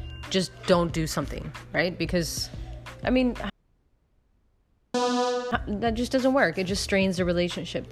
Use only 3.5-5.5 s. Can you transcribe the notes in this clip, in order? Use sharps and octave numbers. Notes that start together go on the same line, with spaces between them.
B3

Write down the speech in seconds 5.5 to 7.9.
that just doesn't work. It just strains the relationship.